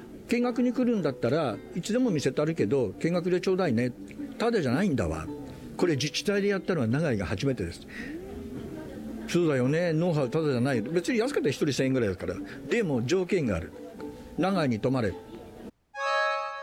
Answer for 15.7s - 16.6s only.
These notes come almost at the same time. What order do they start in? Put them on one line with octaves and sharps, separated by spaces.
G#5 C#5 D#6 E6 D#5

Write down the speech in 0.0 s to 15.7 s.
見学に来るんだったらいつでも見せたるけど見学でちょうだいね。ただじゃないんだわ。これ自治体でやったのは長井が初めてですそうだよね。ノウハウただじゃない。別に安かったら1人1000円ぐらいですから。でも条件がある。長井に泊まれ。